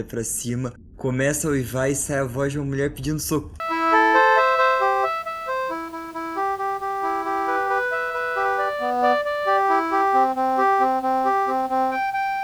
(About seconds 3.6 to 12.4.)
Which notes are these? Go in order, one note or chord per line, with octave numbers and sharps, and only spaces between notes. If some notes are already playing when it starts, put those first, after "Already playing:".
Already playing: E5
E4
A4
C5
E5
C5
G4
E5
E5
C5
E4
E4
E4
G4
G4
G4
E4
G4
B4
B4
E5
B4
G4
D5
B3
D5
D5
G4
E4
G4
C4
C4
G4
C4
C4
G4
C4
C4
G5
G5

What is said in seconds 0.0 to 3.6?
para cima, começa a uivar e sai a voz de uma mulher pedindo socorro.